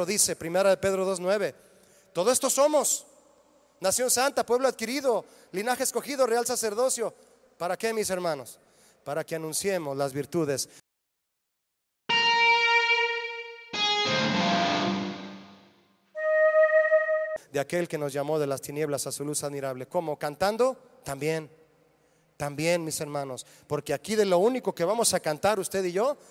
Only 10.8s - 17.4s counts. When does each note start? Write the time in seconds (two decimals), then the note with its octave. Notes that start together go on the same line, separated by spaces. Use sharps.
12.10 A#4
13.74 G#4
14.05 D2 C4
14.33 G2 F3
16.15 D#5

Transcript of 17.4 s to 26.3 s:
de aquel que nos llamó de las tinieblas a su luz admirable. ¿Cómo? ¿Cantando? También. También, mis hermanos, porque aquí de lo único que vamos a cantar usted y yo